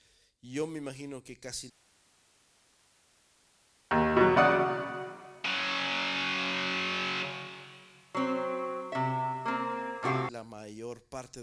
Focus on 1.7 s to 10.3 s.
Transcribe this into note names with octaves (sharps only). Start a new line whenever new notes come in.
D#2
B2 F#3
C#3 D5 F#5 D#6
C#3 F#3
F#3 C4
C3 E5
A#3 C4
A2 C3 F#4 G4 F5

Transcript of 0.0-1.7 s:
yo me imagino que casi